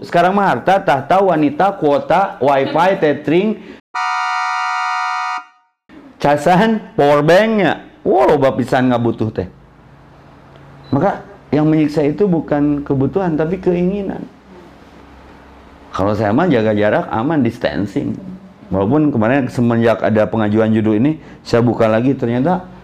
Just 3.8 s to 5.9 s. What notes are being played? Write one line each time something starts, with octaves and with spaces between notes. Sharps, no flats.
F#5 A#5 B5 D6 D#6 F6